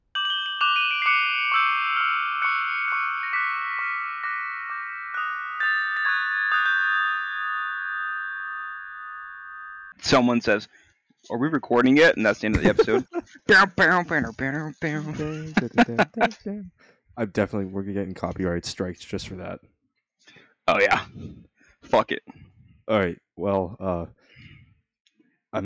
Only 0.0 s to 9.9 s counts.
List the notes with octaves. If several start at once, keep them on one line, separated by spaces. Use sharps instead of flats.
D6 G6 F#7
F#7
G7
F#7
D6 F#6 F7
D#7
D7
C7
D6 F#6 C#7
C#6 E6 G6
C#6 F6
C#6 F#6 C#7
C#6 F#6
A#6
D6 F#6 B6
C#6 F6
D6 F#6 A#6
D6 G6
D#6 F#6
D#6 G6 A6
A6
C#6 F#6 G#6
D#6 F#6 G6
G6